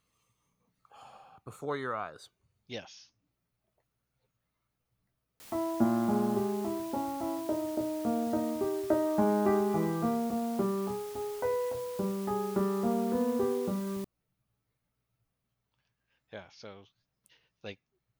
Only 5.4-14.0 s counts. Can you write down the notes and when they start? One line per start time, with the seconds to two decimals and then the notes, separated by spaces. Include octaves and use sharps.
5.52 E4
5.80 A#2
6.08 G#3
6.36 G4
6.64 E4
6.93 C#4
7.21 E4
7.49 D#4
7.77 D#4
8.05 A#3
8.33 D#4
8.61 G4
8.90 D#4
9.18 G#3
9.46 G4
9.74 E3
10.02 A#3
10.30 A#3
10.59 G3
10.87 G#4
11.15 G#4
11.42 B4
11.71 B4
11.99 G3
12.27 G#4
12.56 G3
12.83 A#3
13.12 B3
13.39 G4
13.67 G3